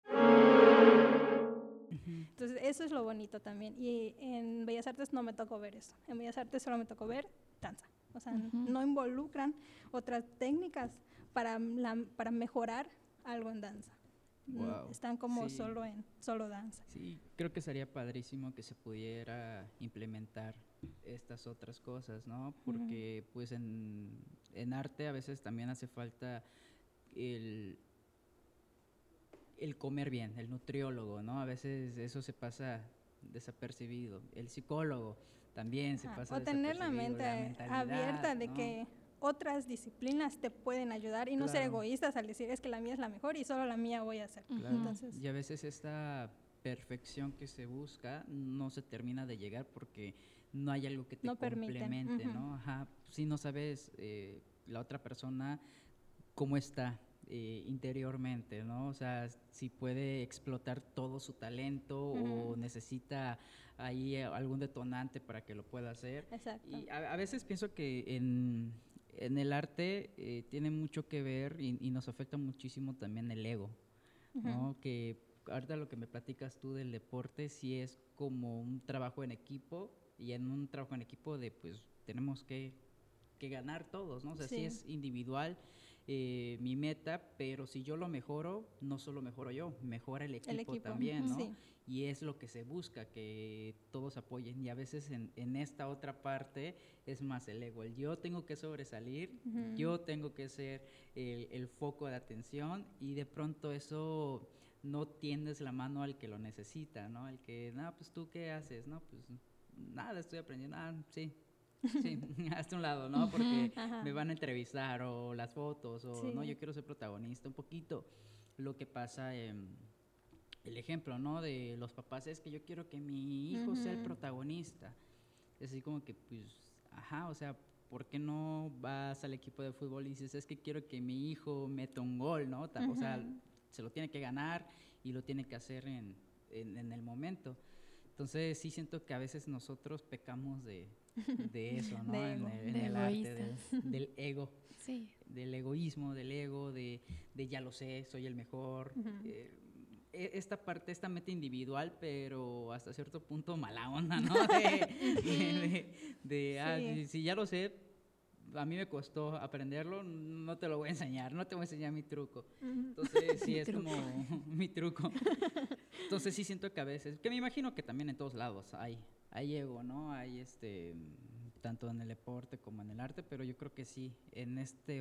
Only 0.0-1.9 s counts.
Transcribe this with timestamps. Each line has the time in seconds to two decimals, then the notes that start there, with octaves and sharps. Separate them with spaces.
0.10 D3 A3 A#3 C4 C#4 G#4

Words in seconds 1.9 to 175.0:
Uh -huh. Entonces, eso es lo bonito también. Y en Bellas Artes no me tocó ver eso. En Bellas Artes solo me tocó ver danza. O sea, uh -huh. no involucran otras técnicas para, la, para mejorar algo en danza. Wow. Están como sí. solo en solo danza. Sí, creo que sería padrísimo que se pudiera implementar estas otras cosas, ¿no? Porque uh -huh. pues en, en, arte a veces también hace falta el, el comer bien, el nutriólogo, ¿no? A veces eso se pasa desapercibido. El psicólogo también se pasa o tener la mente la abierta de ¿no? que otras disciplinas te pueden ayudar y no claro. ser egoístas al decir es que la mía es la mejor y solo la mía voy a hacer. Claro. Entonces, y a veces esta perfección que se busca no se termina de llegar porque no hay algo que te no complemente, uh -huh. ¿no? Ajá, si no sabes eh, la otra persona cómo está eh, interiormente, ¿no? O sea, si puede explotar todo su talento uh -huh. o necesita ahí algún detonante para que lo pueda hacer. Exacto. Y a, a veces pienso que en en el arte eh, tiene mucho que ver y, y, nos afecta muchísimo también el ego, uh -huh. ¿no? Que ahorita lo que me platicas tú del deporte sí es como un trabajo en equipo y en un trabajo en equipo de pues tenemos que, que ganar todos, ¿no? O sea, sí, es individual eh, mi meta, pero si yo lo mejoro, no solo mejoro yo, mejora el equipo, también, ¿no? Y es lo que se busca, que todos apoyen. Y a veces en, en esta otra parte es más el ego. El yo tengo que sobresalir, yo tengo que ser el, el foco de atención y de pronto eso no tiendes la mano al que lo necesita, ¿no? Al que, no, pues tú qué haces, ¿no? Pues nada, estoy aprendiendo, ah, sí, sí, hasta un lado, ¿no? Porque me van a entrevistar o las fotos o, no, yo quiero ser protagonista, un poquito lo que pasa en el ejemplo, ¿no? De los papás es que yo quiero que mi hijo sea el protagonista. Es así como que, pues, ajá, o sea, ¿por qué no vas al equipo de fútbol y dices, es que quiero que mi hijo meta un gol, ¿no? O sea, se lo tiene que ganar y lo tiene que hacer en, en, el momento. Entonces sí siento que a veces nosotros pecamos de, de eso, ¿no? En el, arte del, ego, sí. del egoísmo, del ego, de, de, ya lo sé, soy el mejor. Eh, e, esta parte, esta meta individual, pero hasta cierto punto mala onda, ¿no? De, ah, si ya lo sé, a mí me costó aprenderlo, no te lo voy a enseñar, no te voy a enseñar mi truco. Entonces, sí, es como mi truco. Entonces, sí siento que a veces, que me imagino que también en todos lados hay, hay ego, ¿no? Hay este, tanto en el deporte como en el arte, pero yo creo que sí, en este